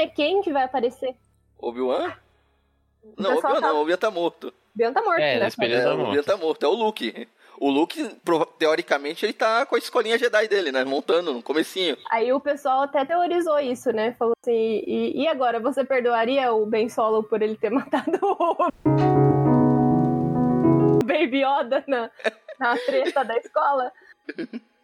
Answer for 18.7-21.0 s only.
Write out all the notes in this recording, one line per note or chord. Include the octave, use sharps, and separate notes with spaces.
C#3 D#4
F#4
C#3
C#3
B3 D#4
C#3
B3
E3
E3
E3
B3
F#4
C#3 E4
F#4 G#4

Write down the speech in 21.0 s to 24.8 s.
Baby Yoda na, na treta da escola?